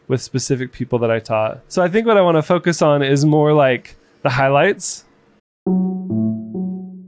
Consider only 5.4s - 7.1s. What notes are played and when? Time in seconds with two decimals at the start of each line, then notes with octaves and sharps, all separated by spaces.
5.66 F#3
6.10 A2
6.54 F#3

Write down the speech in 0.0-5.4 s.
with specific people that I taught. So I think what I want to focus on is more like the highlights,